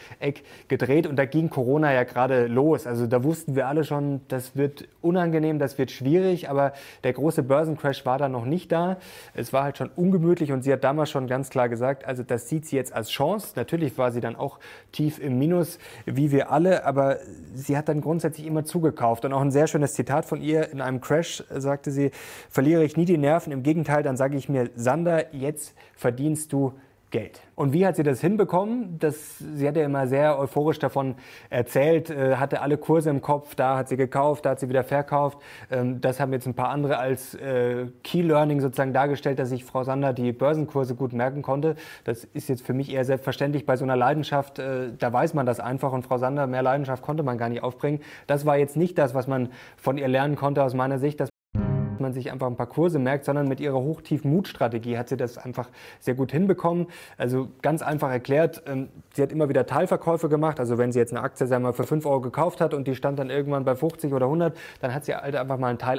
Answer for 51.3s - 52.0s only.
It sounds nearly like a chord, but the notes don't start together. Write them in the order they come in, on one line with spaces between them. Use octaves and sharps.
G#2 G3 C#3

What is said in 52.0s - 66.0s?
man sich einfach ein paar Kurse merkt, sondern mit ihrer hochtiefen Mutstrategie hat sie das einfach sehr gut hinbekommen. Also ganz einfach erklärt, ähm, sie hat immer wieder Teilverkäufe gemacht. Also wenn sie jetzt eine Aktie sagen wir, für 5 Euro gekauft hat und die stand dann irgendwann bei 50 oder 100, dann hat sie halt einfach mal einen Teil